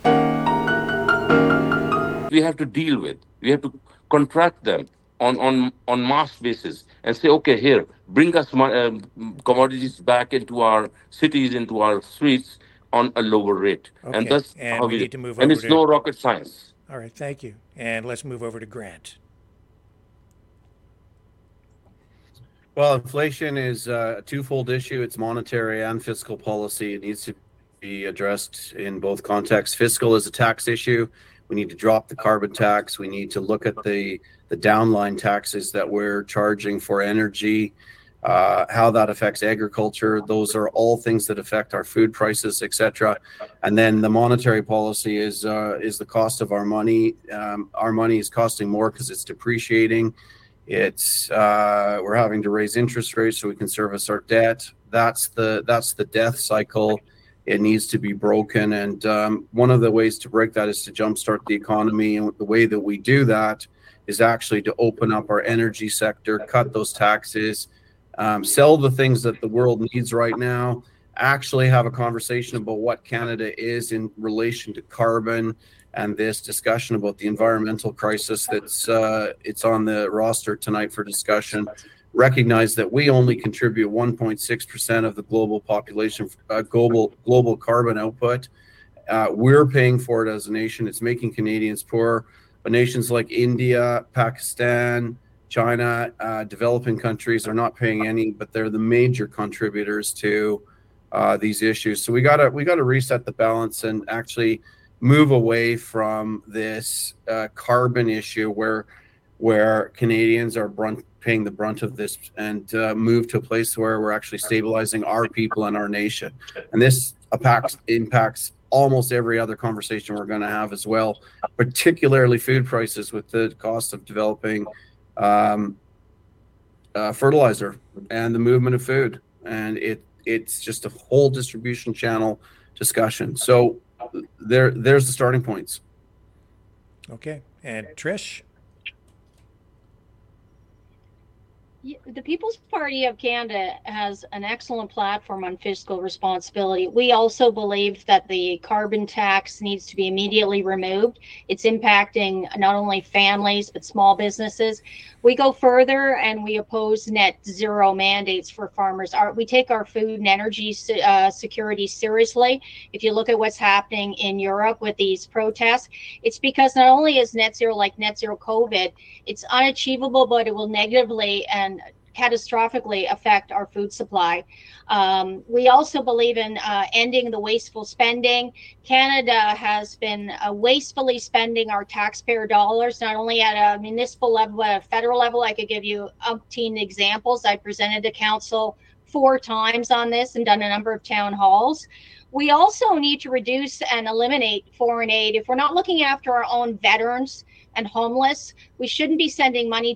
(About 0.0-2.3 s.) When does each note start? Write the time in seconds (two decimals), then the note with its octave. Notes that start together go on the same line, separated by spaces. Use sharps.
0.04 D#3 A#3 C#4 F#5
0.46 A#5
0.67 F#6
0.89 F#6
1.08 F6
1.29 F#2 D#3 A#3 C#4 F6
1.50 F6
1.72 F6
1.92 D#6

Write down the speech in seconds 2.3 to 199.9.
we have to deal with. We have to contract them on on on mass basis and say, okay, here, bring us uh, commodities back into our cities, into our streets on a lower rate. Okay. And that's And how we we need to move And over it's to- no rocket science. All right, thank you. And let's move over to Grant. Well, inflation is uh, a twofold issue. It's monetary and fiscal policy. It needs to be addressed in both contexts. Fiscal is a tax issue. We need to drop the carbon tax. We need to look at the the downline taxes that we're charging for energy, uh, how that affects agriculture. Those are all things that affect our food prices, etc. And then the monetary policy is uh, is the cost of our money. Um, our money is costing more because it's depreciating. It's uh, we're having to raise interest rates so we can service our debt. That's the that's the death cycle. It needs to be broken, and um, one of the ways to break that is to jumpstart the economy. And the way that we do that is actually to open up our energy sector, cut those taxes, um, sell the things that the world needs right now. Actually, have a conversation about what Canada is in relation to carbon, and this discussion about the environmental crisis that's uh, it's on the roster tonight for discussion recognize that we only contribute 1.6% of the global population uh, global global carbon output. Uh, we're paying for it as a nation. It's making canadians poor but nations like india pakistan china uh, developing countries are not paying any but they're the major contributors to uh, these issues. So we gotta we gotta reset the balance and actually move away from this uh, carbon issue where where Canadians are brunt, paying the brunt of this and uh, move to a place where we're actually stabilizing our people and our nation. And this impacts, impacts almost every other conversation we're going to have as well, particularly food prices with the cost of developing um, uh, fertilizer and the movement of food. And it it's just a whole distribution channel discussion. So there there's the starting points. Okay. And Trish? The People's Party of Canada has an excellent platform on fiscal responsibility. We also believe that the carbon tax needs to be immediately removed. It's impacting not only families, but small businesses. We go further and we oppose net zero mandates for farmers. Our, we take our food and energy uh, security seriously. If you look at what's happening in Europe with these protests, it's because not only is net zero like net zero COVID, it's unachievable, but it will negatively and catastrophically affect our food supply. Um, we also believe in uh, ending the wasteful spending. Canada has been uh, wastefully spending our taxpayer dollars, not only at a municipal level, but at a federal level. I could give you umpteen examples. I presented to council four times on this and done a number of town halls. We also need to reduce and eliminate foreign aid. If we're not looking after our own veterans and homeless, we shouldn't be sending money